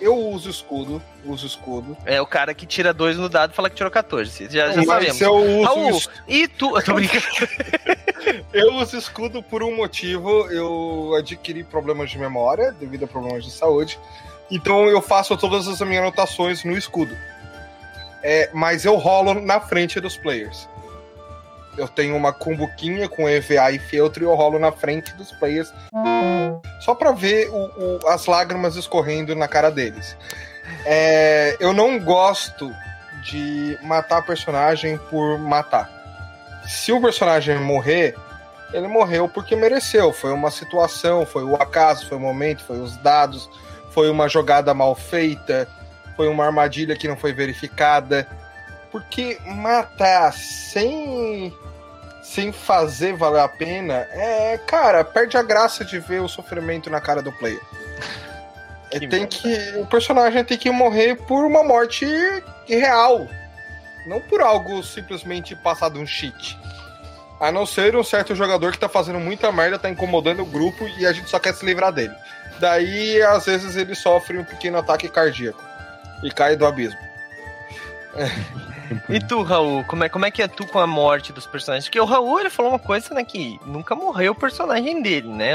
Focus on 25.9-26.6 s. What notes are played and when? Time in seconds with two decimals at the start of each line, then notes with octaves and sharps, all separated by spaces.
25.94 A3
26.04 A#3 F4
26.21 F#3
26.39 E3